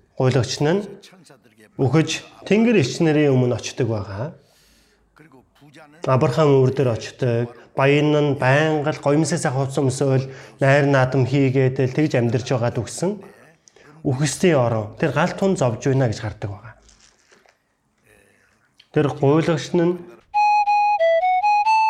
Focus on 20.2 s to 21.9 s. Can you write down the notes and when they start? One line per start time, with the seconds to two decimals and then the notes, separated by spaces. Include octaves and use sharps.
20.34 G#5
20.66 G#5
20.99 E5
21.21 F#5
21.42 G#5
21.65 A5